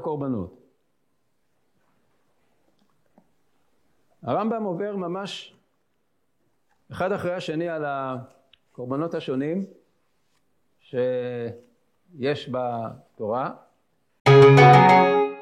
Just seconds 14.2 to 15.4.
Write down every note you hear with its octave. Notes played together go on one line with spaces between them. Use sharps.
C#3 G#4
C#3
B3 F#4
F#3 G#4
C#4 G#4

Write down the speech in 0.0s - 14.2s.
הקורבנות. הרמב"ם עובר ממש אחד אחרי השני על הקורבנות השונים שיש בתורה,